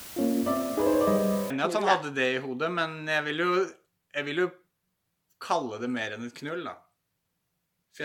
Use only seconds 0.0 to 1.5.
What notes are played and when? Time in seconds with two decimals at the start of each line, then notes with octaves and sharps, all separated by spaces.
0.16 A#3 C#4 F4
0.46 C4 D5 E5
0.77 D#4 G#4 B4
0.86 C5
0.93 C#5
1.01 D5
1.07 G3 C#5 D#5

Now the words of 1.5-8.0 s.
enig i at han hadde det i hodet, men jeg vil jo, jeg vil jo kalle det mer enn et knull, da. For